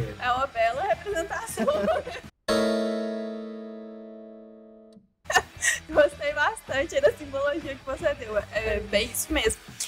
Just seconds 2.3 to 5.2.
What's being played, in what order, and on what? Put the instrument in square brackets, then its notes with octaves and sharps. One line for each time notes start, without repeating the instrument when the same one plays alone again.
[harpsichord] A3 D#4 E4 A#4 C#5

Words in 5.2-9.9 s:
Gostei bastante da simbologia que você deu. É bem isso mesmo.